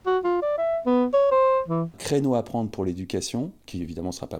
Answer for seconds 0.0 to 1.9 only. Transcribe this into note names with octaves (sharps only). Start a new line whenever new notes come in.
F#4
F4
D5
E5
B3
C#5
C5
E3